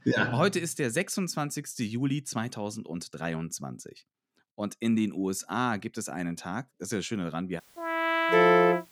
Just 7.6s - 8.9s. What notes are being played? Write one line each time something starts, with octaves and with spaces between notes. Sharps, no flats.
E4
F3 A4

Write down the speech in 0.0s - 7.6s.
Ja. Heute ist der 26. Juli 2023. Und in den USA gibt es einen Tag, das ist ja das Schöne daran, wir